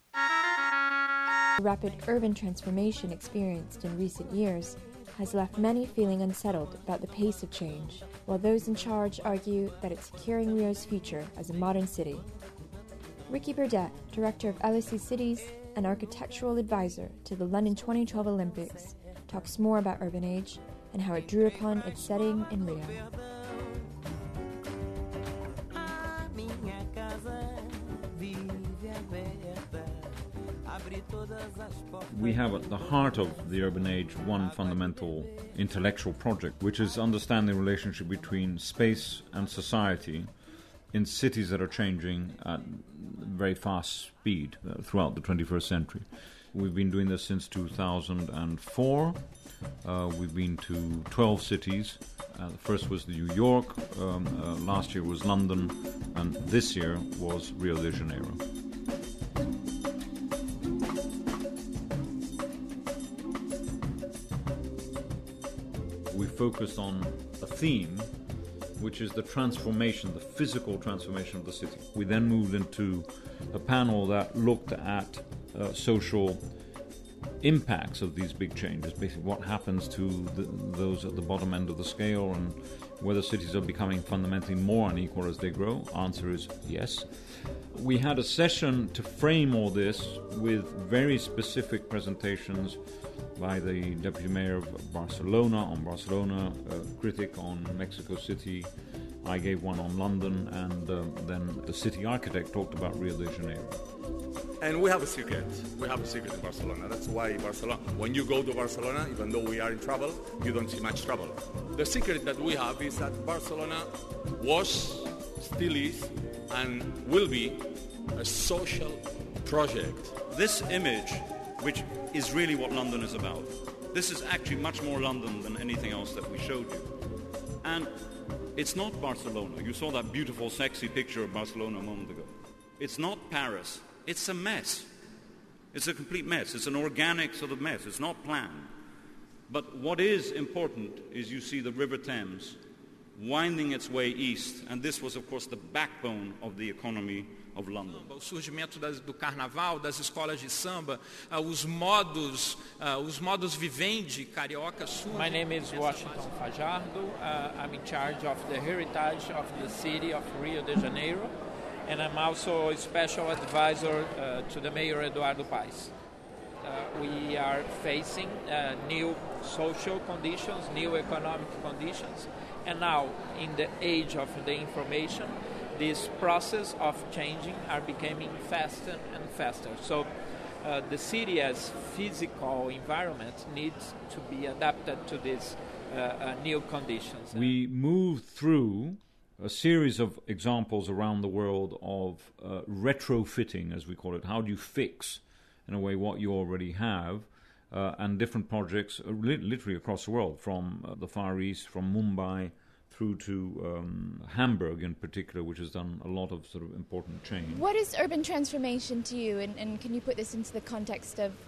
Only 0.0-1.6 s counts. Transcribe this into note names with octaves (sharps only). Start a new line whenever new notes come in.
C#4 A#5
E4
F4
C#4
C#4
C#4
C#4
A#5